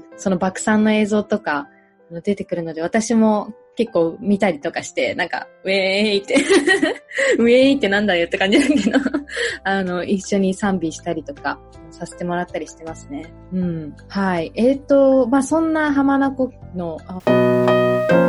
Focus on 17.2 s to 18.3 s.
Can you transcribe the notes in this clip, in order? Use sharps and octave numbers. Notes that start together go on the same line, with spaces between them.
B2 F#3 B3 D#5
D#5
F3 A#3 C#4 C5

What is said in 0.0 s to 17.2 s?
その爆散の映像とか出てくるので、私も結構見たりとかして、なんか、ウェーイってウェーイってなんだよって感じだけどあの、一緒に賛美したりとかさせてもらったりしてますね。うん。はい。えっ、ー、と、まあ、そんな浜名湖の